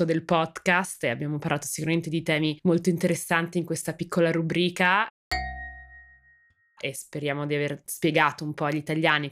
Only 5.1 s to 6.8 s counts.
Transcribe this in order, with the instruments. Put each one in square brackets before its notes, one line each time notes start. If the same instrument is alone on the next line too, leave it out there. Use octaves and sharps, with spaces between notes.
[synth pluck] C2 [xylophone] F5 F#5 [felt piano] A#6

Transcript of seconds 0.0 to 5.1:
del podcast e abbiamo parlato sicuramente di temi molto interessanti in questa piccola rubrica